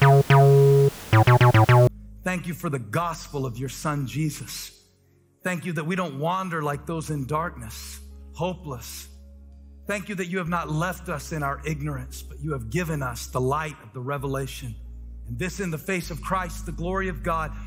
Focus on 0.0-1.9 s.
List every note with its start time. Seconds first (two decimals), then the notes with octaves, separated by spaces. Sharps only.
0.02 C#3
0.30 C#3
1.13 A2
1.27 B2
1.41 B2
1.54 A2
1.69 B2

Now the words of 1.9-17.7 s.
Thank you for the gospel of your son, Jesus. Thank you that we don't wander like those in darkness, hopeless. Thank you that you have not left us in our ignorance, but you have given us the light of the revelation. And this in the face of Christ, the glory of God.